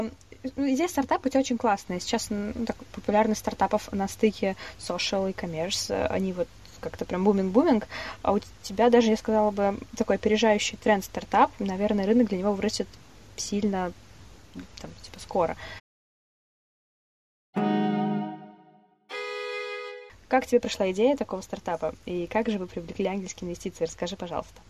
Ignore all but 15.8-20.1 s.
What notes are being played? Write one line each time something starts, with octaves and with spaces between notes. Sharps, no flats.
D#2 F#3 G#3 D#4 F#5
G#4 B4